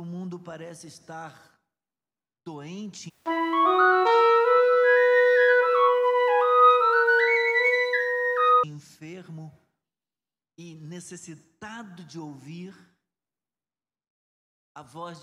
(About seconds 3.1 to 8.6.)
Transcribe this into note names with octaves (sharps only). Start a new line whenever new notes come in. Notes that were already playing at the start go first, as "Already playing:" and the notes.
E4 B5
B5
C#6
F#4 D#6
F#6
E6
A#4
B4
G#6
A#6
A#6
A#6
G#6
F#6
B4 E6
C#6
B5
B5
B5
G#5
D#6
A#4 E6
F#6
F#6
B6
C#7
B6
C#7
B6
B4 C#7
B6
G#6
A#6
D#6